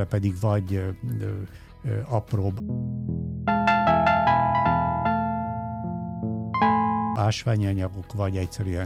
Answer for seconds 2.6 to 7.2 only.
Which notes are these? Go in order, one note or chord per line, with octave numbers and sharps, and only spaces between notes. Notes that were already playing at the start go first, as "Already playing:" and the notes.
Already playing: E2 G#3
B2
E2
G#3 F5 A5
F5 A5
E2 E5 G#5
F5 A5
B2 G#5 B5
B5
E2 F5 A5
A3 F5 A5
A2
F3
A2
C6
A3 G#5 B5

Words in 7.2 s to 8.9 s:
ásványanyagok, vagy egyszerűen